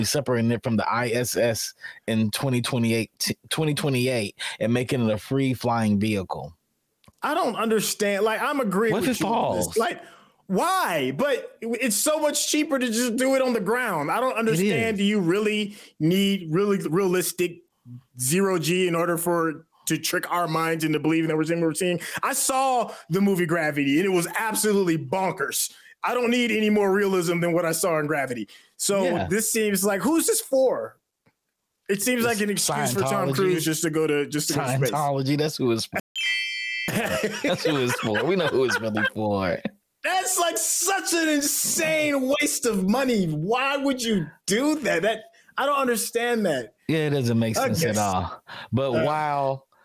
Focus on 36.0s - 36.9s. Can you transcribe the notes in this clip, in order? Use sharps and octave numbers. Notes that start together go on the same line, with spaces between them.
B6 C7 D7 E7 G7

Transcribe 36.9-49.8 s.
That's who it's for. We know who it's really for. That's like such an insane waste of money. Why would you do that? That I don't understand that. Yeah, it doesn't make sense at all. But Uh. while